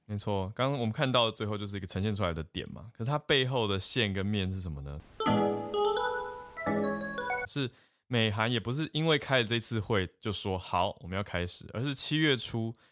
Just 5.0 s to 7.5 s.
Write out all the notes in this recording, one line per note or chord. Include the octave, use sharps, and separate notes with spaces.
A4
A2 E3 G#3 B3 D4 G#4
G#4
A4
B4
E5
G#2 E3 G#3 C#4 D5
C#5
C#5
B4
F#5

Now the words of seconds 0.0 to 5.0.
没错，刚刚我们看到的最后就是一个呈现出来的点嘛，可是它背后的线跟面是什么呢？